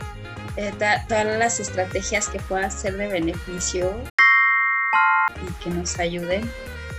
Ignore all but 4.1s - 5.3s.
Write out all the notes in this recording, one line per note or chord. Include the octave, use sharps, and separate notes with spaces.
C#6 E6 G6 A#6 C7
A5 C6 F6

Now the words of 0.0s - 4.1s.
Eh, todas las estrategias que puedan ser de beneficio